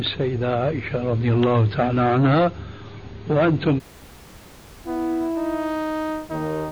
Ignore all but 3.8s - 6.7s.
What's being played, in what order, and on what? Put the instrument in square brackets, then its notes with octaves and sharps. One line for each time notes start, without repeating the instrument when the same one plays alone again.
[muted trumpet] B3 [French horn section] E4
[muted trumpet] D#4
[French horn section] D#2 D#3 [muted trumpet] D#4